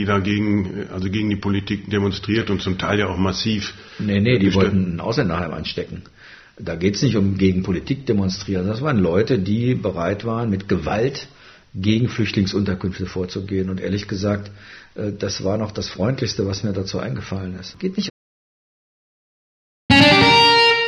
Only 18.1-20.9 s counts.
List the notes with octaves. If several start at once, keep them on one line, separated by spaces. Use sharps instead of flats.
C#4
D4
G4
A#4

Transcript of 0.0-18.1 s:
dagegen, also gegen die Politik demonstriert und zum Teil ja auch massiv. Nee, nee, die wollten ein Ausländerheim anstecken. Da geht es nicht um gegen Politik demonstrieren. Das waren Leute, die bereit waren, mit Gewalt gegen Flüchtlingsunterkünfte vorzugehen. Und ehrlich gesagt, äh, das war noch das Freundlichste, was mir dazu eingefallen ist. Es geht nicht